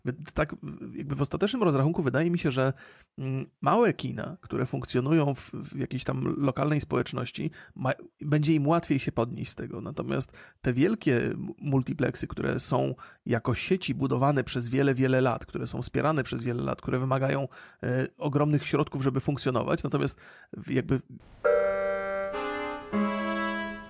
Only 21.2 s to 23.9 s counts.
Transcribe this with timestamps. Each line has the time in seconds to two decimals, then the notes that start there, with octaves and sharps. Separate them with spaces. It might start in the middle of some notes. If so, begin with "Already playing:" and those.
21.45 G3 A#4 B4 D5
22.33 C4 D4 G#4
22.93 G#3 E4 C#5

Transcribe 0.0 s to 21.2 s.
tak jakby w ostatecznym rozrachunku wydaje mi się, że mm, małe kina, które funkcjonują w, w jakiejś tam lokalnej społeczności, ma, będzie im łatwiej się podnieść z tego. Natomiast te wielkie multiplexy, które są jako sieci budowane przez wiele, wiele lat, które są wspierane przez wiele lat, które wymagają e, ogromnych środków, żeby funkcjonować, natomiast jakby